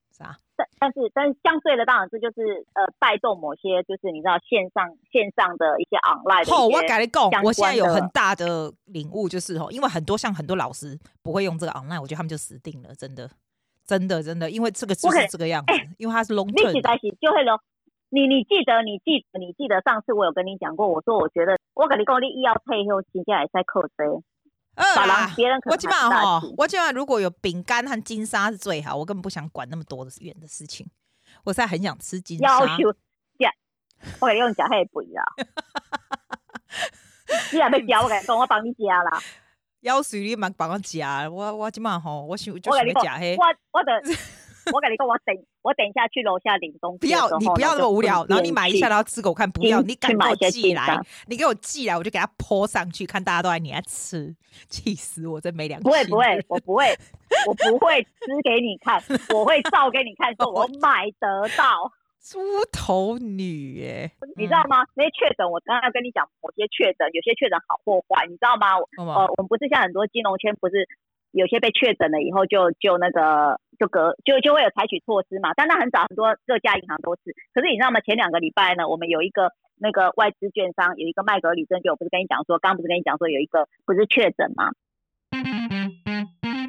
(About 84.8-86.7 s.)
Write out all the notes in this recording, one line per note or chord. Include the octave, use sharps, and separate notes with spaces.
C4
C4
G#3
A#3
G3
G#3
A#3
C4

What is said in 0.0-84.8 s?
啥？但但是但是相对的，当然是就是呃带动某些就是你知道线上线上的一些 online。哦，我跟你讲，我现在有很大的领悟，就是哦，因为很多像很多老师不会用这个 online，我觉得他们就死定了，真的。真的真的，因为这个就是这个样子因为它是 long term。你在就会咯，你你记得你记得你记得上次我有跟你讲过，我说我觉得我跟你讲，你医药配后接下来在扣税。呃，别人可我起码哈，我起码如果有饼干和金沙是最好，我根本不想管那么多的远的事情。我现在很想吃金沙。要求加，我用加黑不要。你还没加，我跟你说， 我帮你加啦。要水你蛮帮我食，我我今晚吼，我想就想要食嘿。我我的，我跟你讲，我等我等一下去楼下领东西。不要，你不要那么无聊，然后你买一下，然后吃给我看。不要，你赶快寄来，你给我寄来，我就给他泼上去，看大家都在你那吃，气死我！真没良心。不会不会，我不会，我不会吃给你看，我会照给你看，说我买得到。猪头女，哎，你知道吗？那些确诊，我刚刚要跟你讲，某些确诊，有些确诊好或坏，你知道吗？呃，我们不是像很多金融圈，不是有些被确诊了以后就就那个就隔就就会有采取措施嘛？但那很早，很多各家银行都是。可是你知道吗？前两个礼拜呢，我们有一个。那个外资券商有一个麦格理证券，我不是跟你讲说，刚刚不是跟你讲说有一个不是确诊吗？